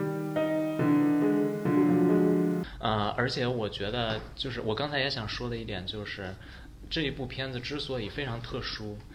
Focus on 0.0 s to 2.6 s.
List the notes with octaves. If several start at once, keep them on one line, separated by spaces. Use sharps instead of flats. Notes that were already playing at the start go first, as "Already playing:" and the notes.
Already playing: D#3 G3
D#4
D3 E3
G#3
D3 F3
F#3
F3
G#3